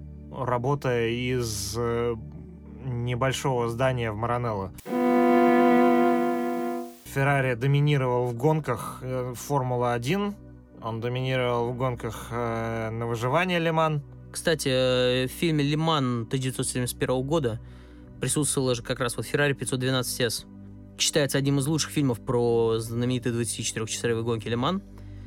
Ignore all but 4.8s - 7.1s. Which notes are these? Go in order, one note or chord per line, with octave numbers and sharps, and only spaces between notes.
B3 F4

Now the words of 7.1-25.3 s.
Феррари доминировал в гонках э, Формула-1, он доминировал в гонках э, на выживание Лиман. Кстати, э, в фильме «Лиман» 1971 года присутствовала же как раз вот Ferrari 512S. Считается одним из лучших фильмов про знаменитые 24-часовые гонки «Лиман».